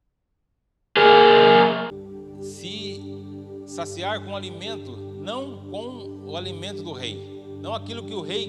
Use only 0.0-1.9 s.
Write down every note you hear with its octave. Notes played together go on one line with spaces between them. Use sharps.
A#3 G#4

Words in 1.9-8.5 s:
se saciar com o alimento, não com o alimento do rei, não aquilo que o rei